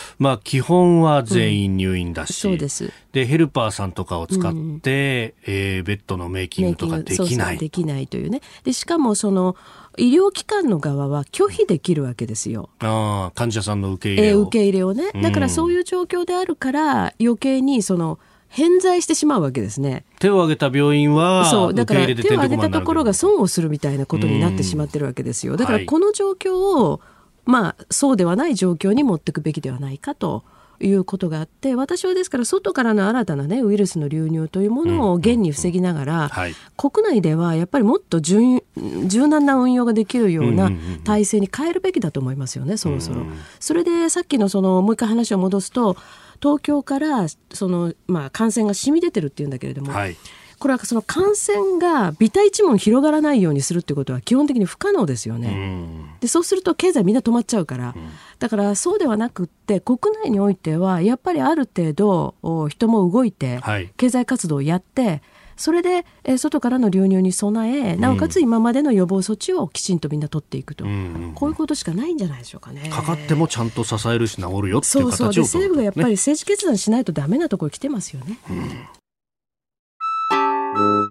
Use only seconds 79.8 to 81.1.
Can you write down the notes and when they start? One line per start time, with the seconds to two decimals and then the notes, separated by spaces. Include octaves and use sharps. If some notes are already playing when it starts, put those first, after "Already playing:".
80.00 E6
80.30 C#4 G4 A5
80.75 G#2 E6